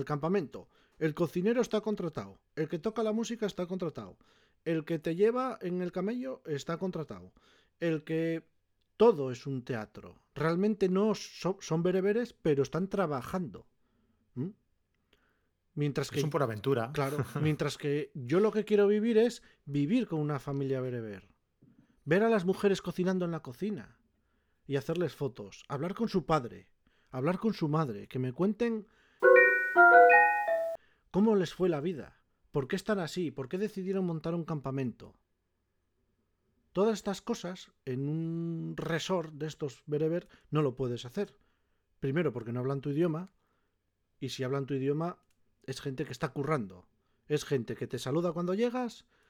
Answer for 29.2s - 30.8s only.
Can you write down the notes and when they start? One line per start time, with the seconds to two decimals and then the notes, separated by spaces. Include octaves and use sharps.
29.22 F#4 G4 B4 C5 F#6
29.36 F#6 A#6 D7
29.75 F4 F5 F6
29.91 B4 F5 F#6
30.10 G#5 A#6 D#7
30.48 E5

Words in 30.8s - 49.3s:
cómo les fue la vida. ¿Por qué están así? ¿Por qué decidieron montar un campamento? Todas estas cosas en un resort de estos bereber no lo puedes hacer. Primero porque no hablan tu idioma y si hablan tu idioma es gente que está currando. Es gente que te saluda cuando llegas,